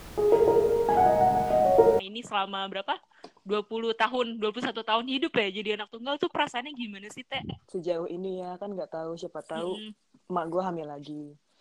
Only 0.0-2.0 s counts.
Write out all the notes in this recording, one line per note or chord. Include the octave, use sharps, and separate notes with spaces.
G#4
A#4
A#4
G#5
F#5
D#5
F#5
F#5
D#5
C#5
A#4